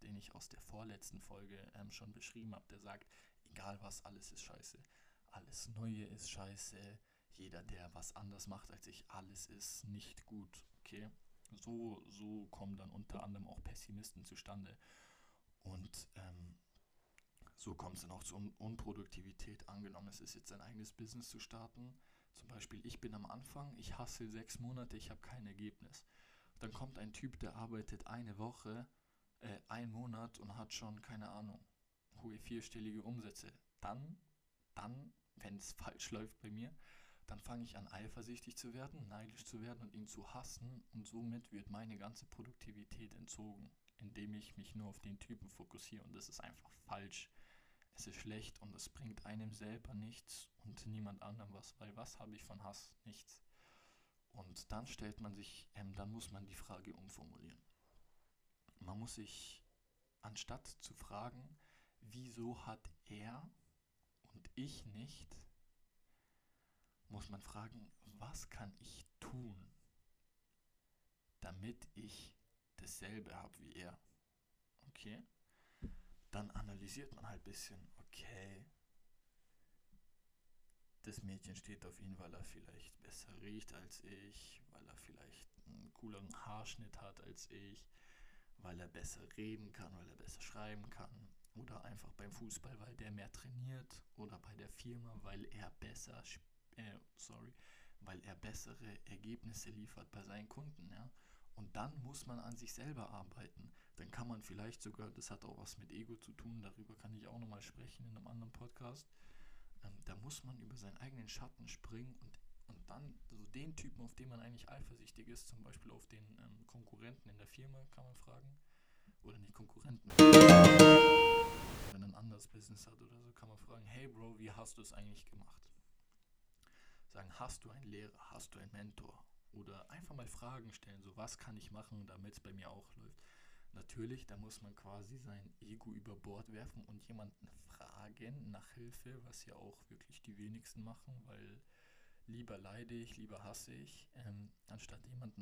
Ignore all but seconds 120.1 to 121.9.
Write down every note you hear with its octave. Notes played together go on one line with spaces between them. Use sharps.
D#3
D#3 A#4
C5
F2 C#5
D#3 C5
D#3 A#4